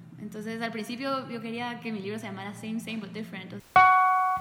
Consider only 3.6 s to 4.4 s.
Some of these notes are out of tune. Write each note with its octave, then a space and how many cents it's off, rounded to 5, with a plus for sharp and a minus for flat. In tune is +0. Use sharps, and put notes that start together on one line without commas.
F#5 +5 C#6 +20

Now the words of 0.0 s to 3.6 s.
Entonces, al principio yo quería que mi libro se llamara Same, Same, but Different, o